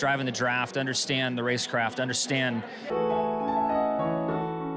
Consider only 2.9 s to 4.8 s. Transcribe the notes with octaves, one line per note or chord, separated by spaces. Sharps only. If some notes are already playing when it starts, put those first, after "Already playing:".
Already playing: E3 A3 E4 F#4 G#4 A4 B4
A3 E5 G#5
C#4 G#5
A5
E5 G#5
C#4 D#5 F#5
E3 C#5 E5
E3 F#4 A4
C#4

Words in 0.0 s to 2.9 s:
driving the draft, understand the racecraft, understand